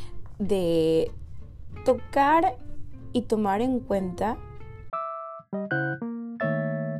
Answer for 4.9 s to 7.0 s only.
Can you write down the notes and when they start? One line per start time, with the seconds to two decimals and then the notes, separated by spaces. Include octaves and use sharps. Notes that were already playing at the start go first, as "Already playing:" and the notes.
4.93 E5 D6 E6
5.53 G3 D#5
5.71 C#3 E4 C5 F#5 F#6 G6
6.02 A#3
6.40 D#3 A3 A#3 C#5 E5 A6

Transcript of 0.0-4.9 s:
de tocar y tomar en cuenta